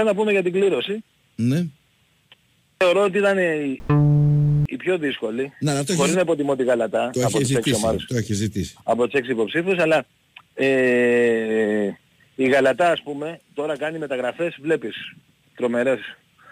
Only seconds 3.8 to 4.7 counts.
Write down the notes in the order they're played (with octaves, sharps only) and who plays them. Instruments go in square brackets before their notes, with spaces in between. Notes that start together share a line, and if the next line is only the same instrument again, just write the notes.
[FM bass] D3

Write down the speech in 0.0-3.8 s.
να πούμε για την κλήρωση. ναι. Θεωρώ ότι ήταν η,